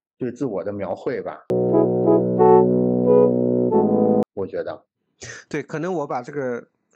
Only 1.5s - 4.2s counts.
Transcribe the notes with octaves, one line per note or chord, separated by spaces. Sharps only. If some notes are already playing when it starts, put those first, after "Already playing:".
Already playing: B1 B2 F#3
E4 G#4
E4 G#4
F#4 A4
G#4 B4
A1 A2 G#3 B3 F#4 A4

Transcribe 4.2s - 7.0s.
我觉得，对，可能我把这个